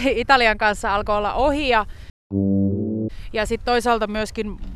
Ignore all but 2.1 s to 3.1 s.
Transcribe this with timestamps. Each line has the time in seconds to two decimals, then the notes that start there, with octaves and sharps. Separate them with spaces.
2.32 G2
2.72 A2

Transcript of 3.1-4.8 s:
ja sitten toisaalta myöskin